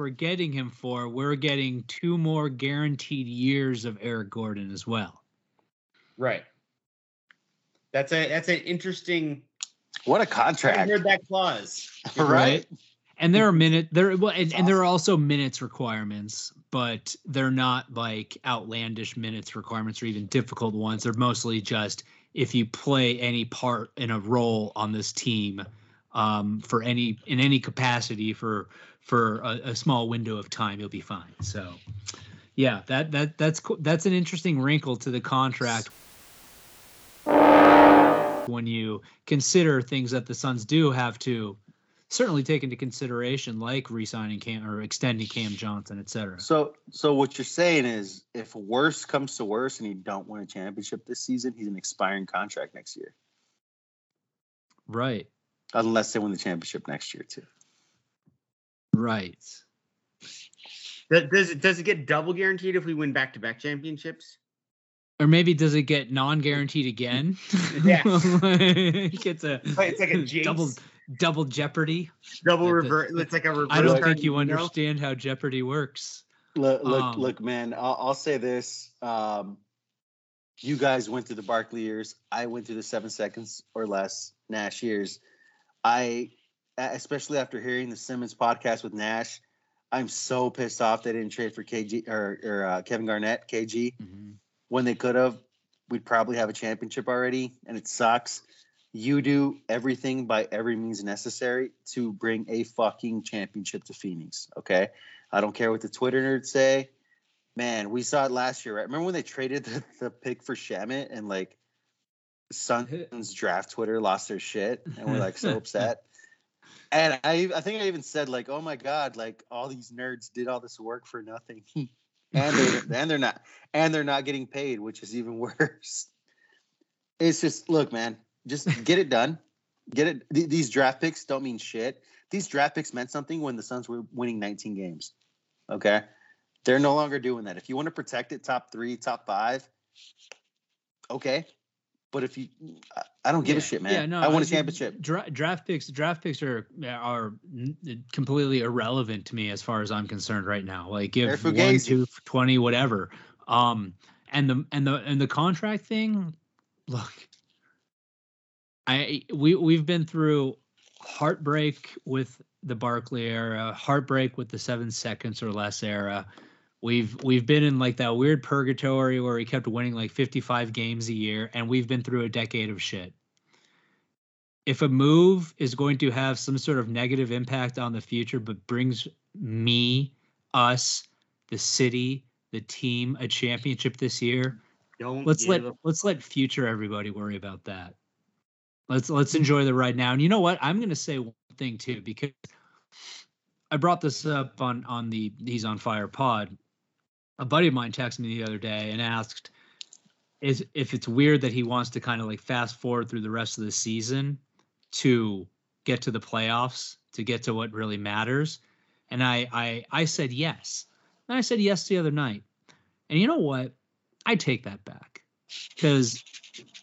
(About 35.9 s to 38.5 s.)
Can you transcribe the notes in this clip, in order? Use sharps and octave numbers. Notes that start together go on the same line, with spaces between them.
A1 D#2 D4